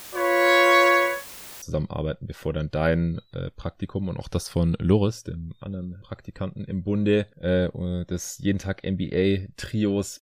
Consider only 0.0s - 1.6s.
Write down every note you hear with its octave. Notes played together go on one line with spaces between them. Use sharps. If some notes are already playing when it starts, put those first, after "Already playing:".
F4 B4 C#5